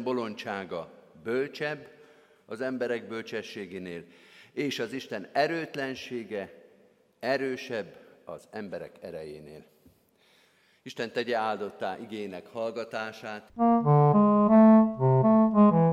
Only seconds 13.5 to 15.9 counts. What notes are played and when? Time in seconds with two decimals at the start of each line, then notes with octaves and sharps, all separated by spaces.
13.59 A#3
13.83 D3
14.14 G#3
14.49 A3
14.97 C3
15.23 A3
15.54 G#3
15.72 E3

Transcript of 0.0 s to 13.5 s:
bolondsága bölcsebb az emberek bölcsességénél, és az Isten erőtlensége erősebb az emberek erejénél. Isten tegye áldottá igének hallgatását